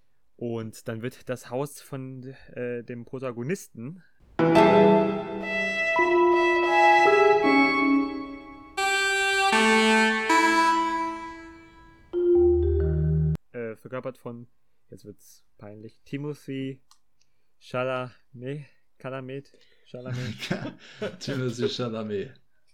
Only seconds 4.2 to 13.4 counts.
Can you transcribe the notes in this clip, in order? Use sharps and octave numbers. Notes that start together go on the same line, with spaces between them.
E3
G3 G4 G#4 E5 A5
E5
F4 B5
E5
E5 G#5
G4 G#4 E6
C#4 D#4 C#6
G4
A3
E4
F4
D#2
G4
D#3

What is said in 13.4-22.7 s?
äh, verkörpert von, jetzt wird's peinlich, Timothy Chalamet, Chalamet, Chalamet. Timothy Chalamet.